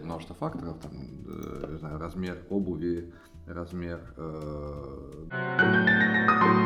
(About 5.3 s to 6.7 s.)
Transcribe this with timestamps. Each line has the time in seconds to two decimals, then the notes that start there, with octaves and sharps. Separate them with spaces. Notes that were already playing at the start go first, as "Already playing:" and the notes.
Already playing: C3 F#3 F#6
5.59 A2 F#3 F#6
5.74 G6
5.87 A6
6.00 A#6
6.14 A#6
6.28 D#6
6.41 A2 F#3 C6